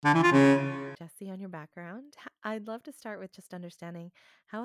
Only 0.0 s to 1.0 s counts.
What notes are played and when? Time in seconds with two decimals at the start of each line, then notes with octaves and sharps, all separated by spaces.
0.05 D3
0.14 E3
0.23 F4
0.32 C#3